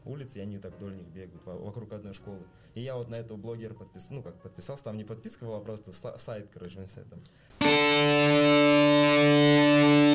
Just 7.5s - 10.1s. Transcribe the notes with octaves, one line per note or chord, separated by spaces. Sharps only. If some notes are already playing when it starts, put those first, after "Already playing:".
D4 A4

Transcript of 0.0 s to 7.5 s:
улицы, и они так вдоль них бегают во- вокруг одной школы. И я вот на этого блогера подписался, ну, как подписался, там не подписка была, а просто са- сайт, короче, на этом